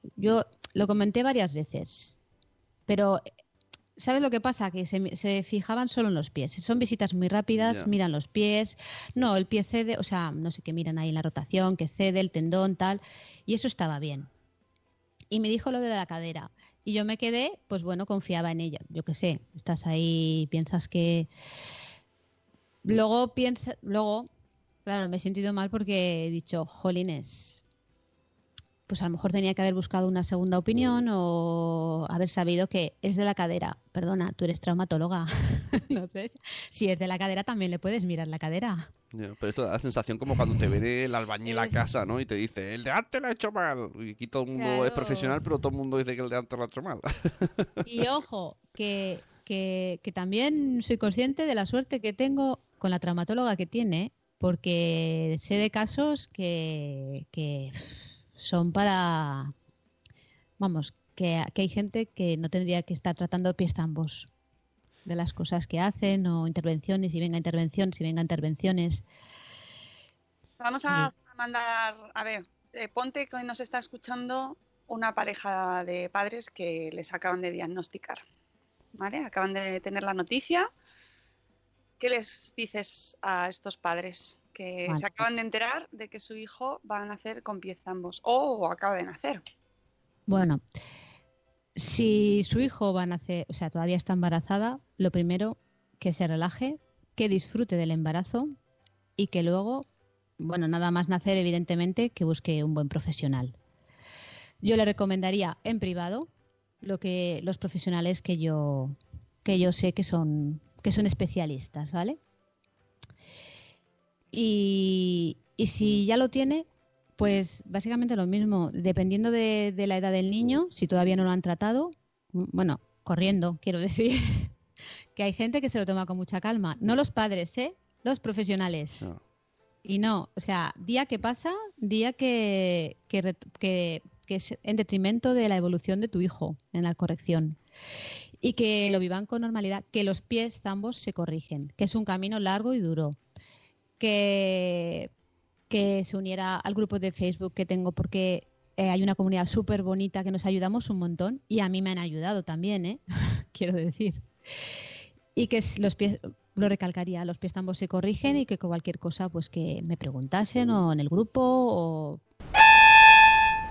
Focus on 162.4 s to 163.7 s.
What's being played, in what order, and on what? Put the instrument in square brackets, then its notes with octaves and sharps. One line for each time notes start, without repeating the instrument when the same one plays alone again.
[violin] G#5 A5